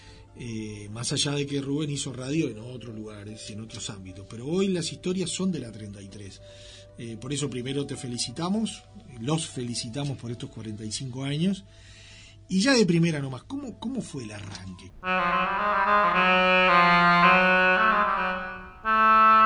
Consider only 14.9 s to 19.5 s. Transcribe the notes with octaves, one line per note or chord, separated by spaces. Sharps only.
F#3
F3
F#3
G3
G#3
G3
G#3
F3
F#3
F3
F#3
A3
G#3
G3
F#3
A3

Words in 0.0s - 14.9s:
Eh, más allá de que Rubén hizo radio en otros lugares en otros ámbitos, pero hoy las historias son de la 33. Eh, por eso primero te felicitamos, los felicitamos por estos 45 años. Y ya de primera nomás, ¿cómo, cómo fue el arranque?